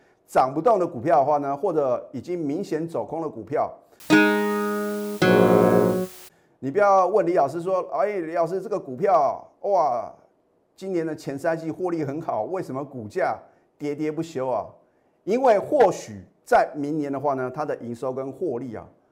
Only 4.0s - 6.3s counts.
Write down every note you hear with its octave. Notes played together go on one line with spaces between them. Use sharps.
G#3 D#4
A#1 G#2 F#3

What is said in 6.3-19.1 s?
你不要问李老师说：“哎，李老师，这个股票哇，今年的前三季获利很好，为什么股价跌跌不休啊？”因为或许在明年的话呢，它的营收跟获利啊。